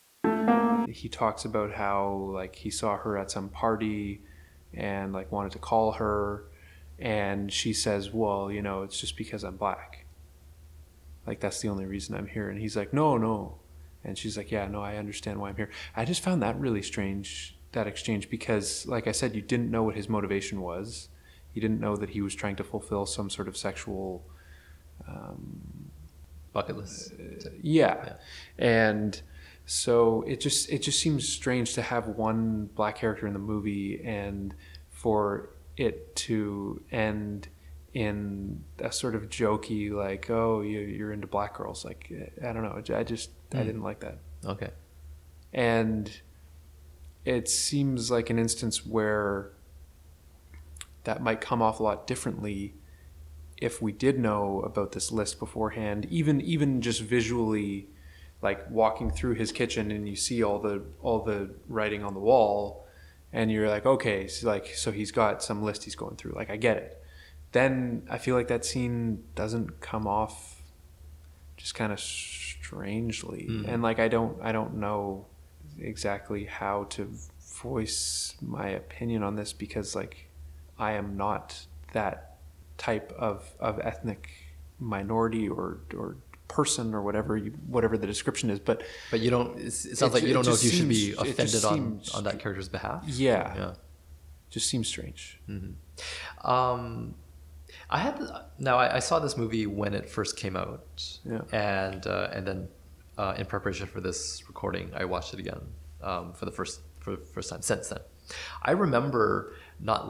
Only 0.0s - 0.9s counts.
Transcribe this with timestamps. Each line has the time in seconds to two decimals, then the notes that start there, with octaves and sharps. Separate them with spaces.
0.24 A3
0.48 A#3